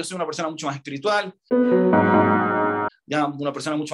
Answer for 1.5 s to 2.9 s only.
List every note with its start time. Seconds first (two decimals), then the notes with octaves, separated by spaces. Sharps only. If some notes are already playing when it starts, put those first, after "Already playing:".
1.51 B3
1.71 F#3
1.93 G#2
2.14 G#2